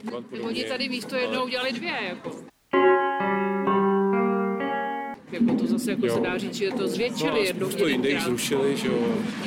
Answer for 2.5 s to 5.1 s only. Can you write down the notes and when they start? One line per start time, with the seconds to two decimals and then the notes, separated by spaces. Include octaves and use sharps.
2.73 C#4 F#4
3.20 G3
3.67 G3 G4
4.13 A#3
4.60 C#4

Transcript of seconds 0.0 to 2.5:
oni tady místo jednou udělali dvě, jako,